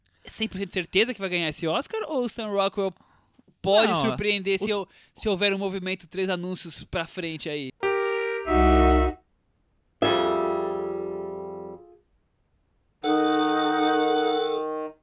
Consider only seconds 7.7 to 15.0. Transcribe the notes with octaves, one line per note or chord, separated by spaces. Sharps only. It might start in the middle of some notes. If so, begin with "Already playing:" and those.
G4 A#4
C2 D#4 F#4 E5
F2 G3 F4 G#4 A4 E5
D#3 D#4 A4 F#5